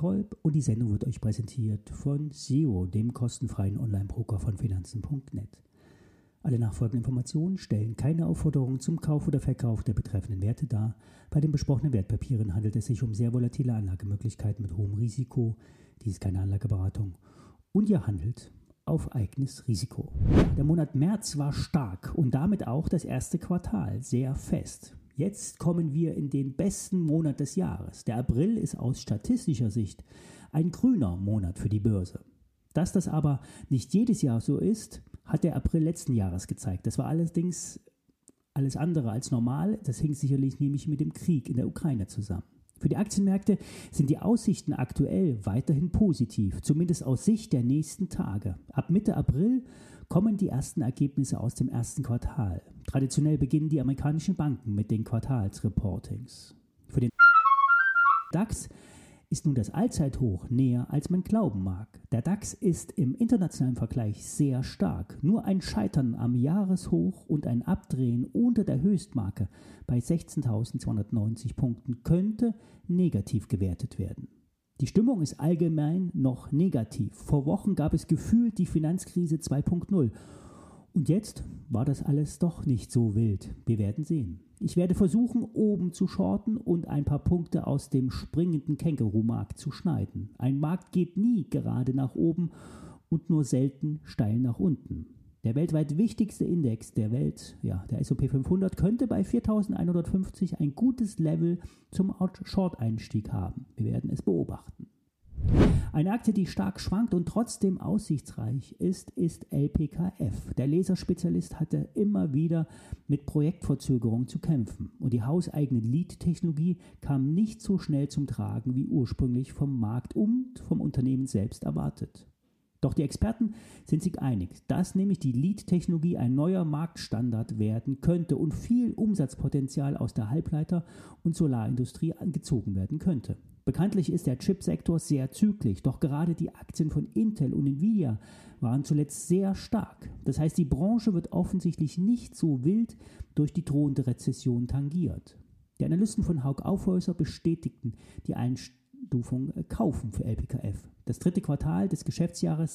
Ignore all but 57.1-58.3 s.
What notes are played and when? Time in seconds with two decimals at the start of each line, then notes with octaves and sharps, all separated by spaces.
57.19 F6
57.33 E6
57.44 C#6
57.56 C#6
57.68 F6
57.78 G6
57.94 F6
58.05 C#6
58.09 E6